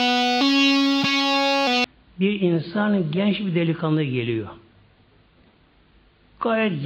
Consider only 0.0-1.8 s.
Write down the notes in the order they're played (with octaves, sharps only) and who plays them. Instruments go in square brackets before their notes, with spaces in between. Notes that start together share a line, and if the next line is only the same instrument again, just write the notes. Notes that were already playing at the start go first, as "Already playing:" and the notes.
Already playing: [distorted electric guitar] B3
C#4
C#4
B3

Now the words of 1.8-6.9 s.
bir insan genç bir delikanlı geliyor. Gayet